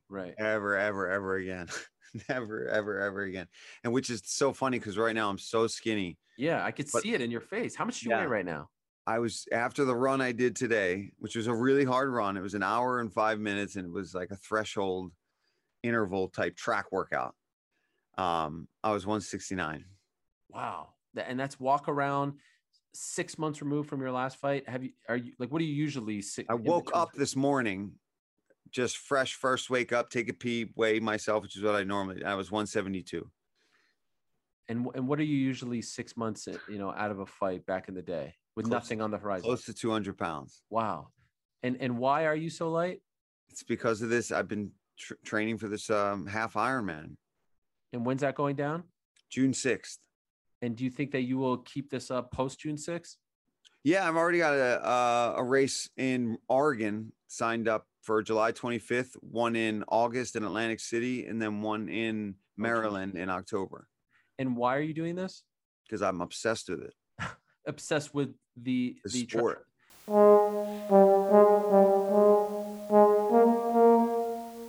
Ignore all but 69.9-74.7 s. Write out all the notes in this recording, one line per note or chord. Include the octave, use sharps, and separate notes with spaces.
G#3
G3
G#3
G3
G#3
G#3
A#3
A#3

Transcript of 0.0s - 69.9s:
Right. Ever, ever, ever again. never, ever, ever again. And which is so funny because right now I'm so skinny. Yeah, I could but, see it in your face. How much do you yeah, weigh right now? I was after the run I did today, which was a really hard run. It was an hour and five minutes, and it was like a threshold interval type track workout. Um, I was 169. Wow and that's walk around six months removed from your last fight. Have you are you like what do you usually see? I woke up this morning, just fresh, first wake up, take a pee, weigh myself, which is what I normally. I was 172. And and what are you usually six months, you know, out of a fight back in the day with close, nothing on the horizon? Close to 200 pounds. Wow. And and why are you so light? It's because of this. I've been tr- training for this um, half Ironman. And when's that going down? June 6th. And do you think that you will keep this up post June 6th? Yeah, I've already got a, uh, a race in Oregon signed up for July 25th, one in August in Atlantic City, and then one in Maryland okay. in October. And why are you doing this? Because I'm obsessed with it. obsessed with the the, the sport.